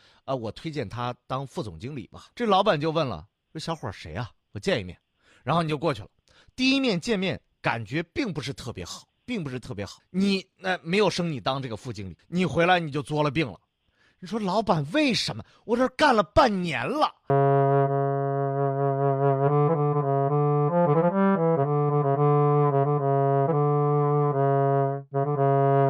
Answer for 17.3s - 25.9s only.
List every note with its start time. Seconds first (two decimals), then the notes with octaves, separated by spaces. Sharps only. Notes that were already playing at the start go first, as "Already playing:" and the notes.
Already playing: C#3
17.87 C#3
19.48 D3
19.69 E3
19.75 D3
19.94 D3
20.02 C#3
20.29 D3
20.70 F3
20.87 D3
20.95 E3
21.02 F3
21.10 G3
21.37 E3
21.57 C#3
21.64 D3
21.90 D3
22.03 C#3
22.16 D3
22.71 C#3
22.85 D3
22.99 C#3
23.48 E3
23.52 D3
24.33 C#3
25.14 C#3
25.25 D3
25.37 C#3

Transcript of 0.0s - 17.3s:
啊、我推荐他当副总经理吧。”这老板就问了：“这小伙谁啊？我见一面。”然后你就过去了。第一面见面感觉并不是特别好，并不是特别好。你那、没有升你当这个副经理，你回来你就作了病了。你说老板为什么我这干了半年了，